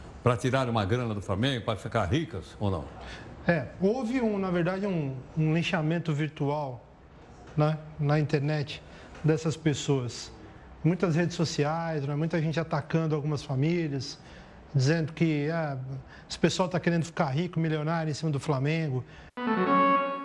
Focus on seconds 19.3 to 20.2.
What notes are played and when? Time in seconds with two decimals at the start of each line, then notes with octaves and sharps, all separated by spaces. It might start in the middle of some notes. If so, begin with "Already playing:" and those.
19.37 B3
19.47 A3
19.57 F#3
19.66 C#4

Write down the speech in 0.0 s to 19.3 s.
para tirar uma grana do Flamengo, para ficar ricas ou não? É, houve, um, na verdade, um, um linchamento virtual né, na internet dessas pessoas. Muitas redes sociais, né, muita gente atacando algumas famílias, dizendo que ah, esse pessoal está querendo ficar rico, milionário em cima do Flamengo.